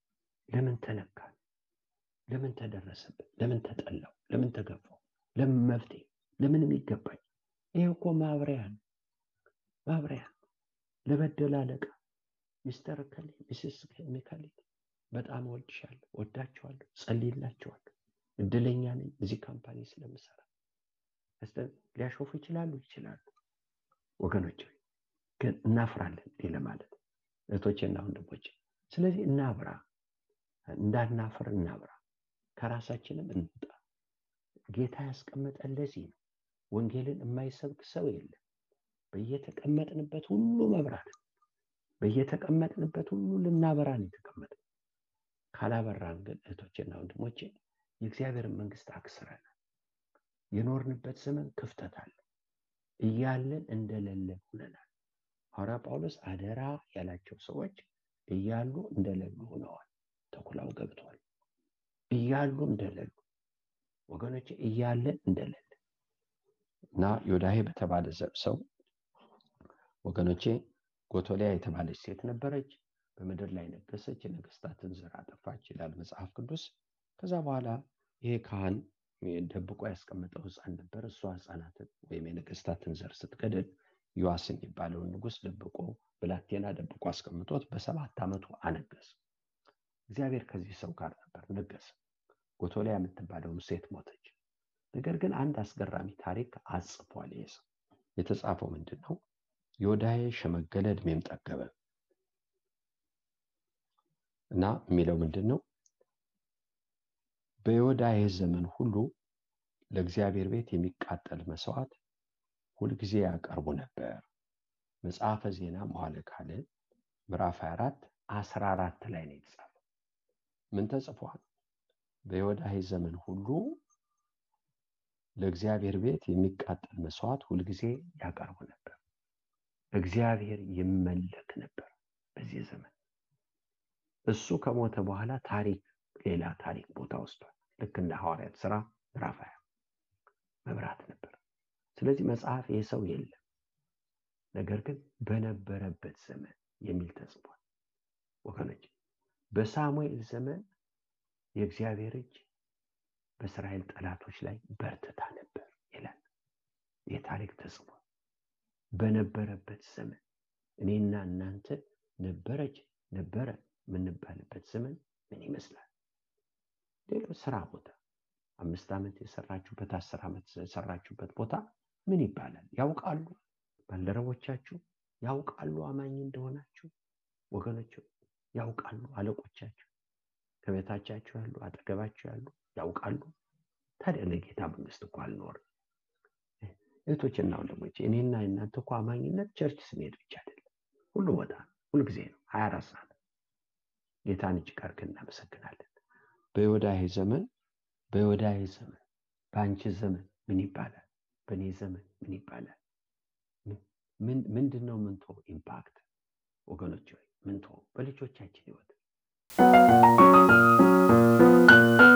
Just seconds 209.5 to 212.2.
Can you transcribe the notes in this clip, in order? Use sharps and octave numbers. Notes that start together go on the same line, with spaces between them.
F#3 B3 F#5
F5
A#2 F#5
A#5
F#3 C#4 C#6
D#6
A#2 F6
F#3 C#4
A#2
F3 B3
A#2 F#6
B3 F6